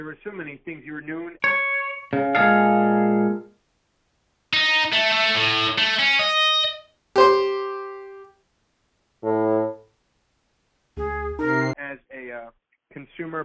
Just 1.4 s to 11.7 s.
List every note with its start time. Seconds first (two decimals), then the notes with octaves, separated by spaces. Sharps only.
1.44 C#5
2.13 C#3
2.35 A#2 G3 G#3 G#4 A4 F5
4.54 D#4
4.92 A3
5.12 A3
5.35 A2
5.78 A3
5.99 C#4
6.19 D#5
7.16 G4 C5 C6
9.24 A2
10.97 D2 G#4
11.39 C3 D#4 A#4 C7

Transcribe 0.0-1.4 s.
were so many things. You were known